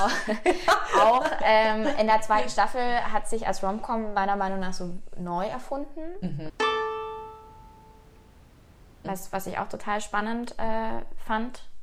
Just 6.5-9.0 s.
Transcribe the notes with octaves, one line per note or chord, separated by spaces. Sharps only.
A4 D6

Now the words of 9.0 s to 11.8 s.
was, was ich auch total spannend äh, fand,